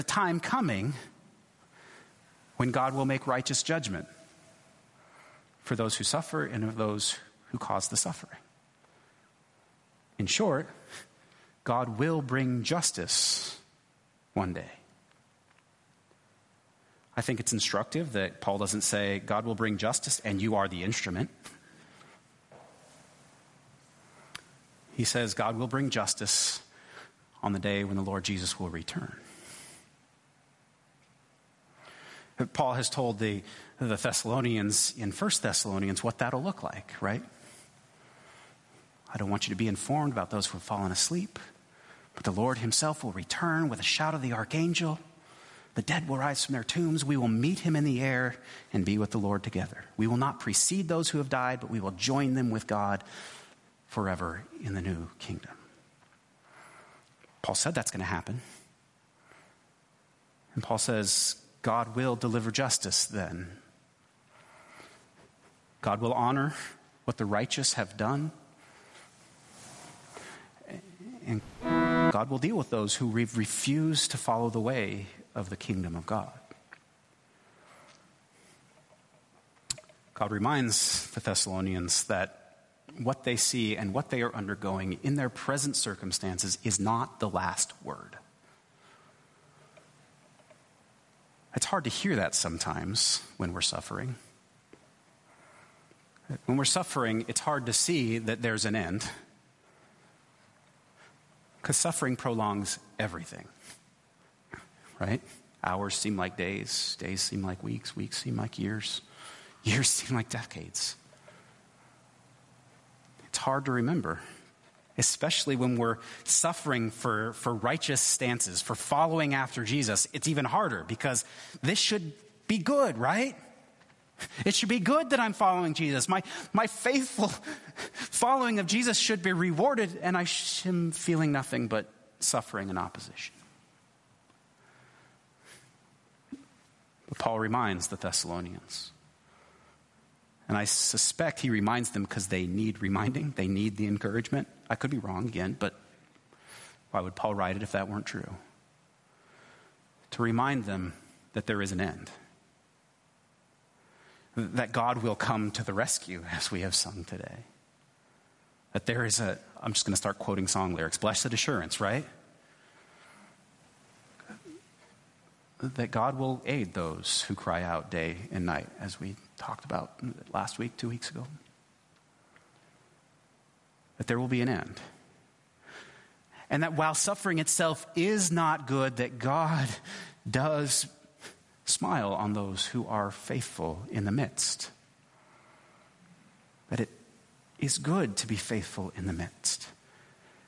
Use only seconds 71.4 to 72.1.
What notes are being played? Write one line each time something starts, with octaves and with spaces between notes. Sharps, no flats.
E3 B3 E4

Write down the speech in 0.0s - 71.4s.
time coming when God will make righteous judgment for those who suffer and of those who cause the suffering. In short, God will bring justice one day. I think it's instructive that Paul doesn't say, God will bring justice and you are the instrument. He says, God will bring justice on the day when the Lord Jesus will return. Paul has told the, the Thessalonians in 1 Thessalonians what that'll look like, right? I don't want you to be informed about those who have fallen asleep, but the Lord himself will return with a shout of the archangel. The dead will rise from their tombs. We will meet him in the air and be with the Lord together. We will not precede those who have died, but we will join them with God forever in the new kingdom. Paul said that's going to happen. And Paul says, God will deliver justice then. God will honor what the righteous have done. And